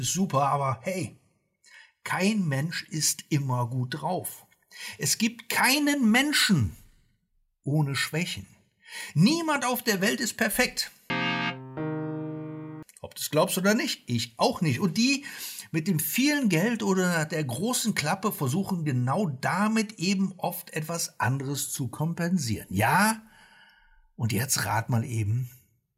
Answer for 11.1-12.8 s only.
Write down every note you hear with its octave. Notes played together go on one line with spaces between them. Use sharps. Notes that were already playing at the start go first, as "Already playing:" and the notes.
Already playing: C3 F3 A#3 D#4
D#3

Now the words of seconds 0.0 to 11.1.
ist super, aber hey, kein Mensch ist immer gut drauf. Es gibt keinen Menschen ohne Schwächen. Niemand auf der Welt ist perfekt.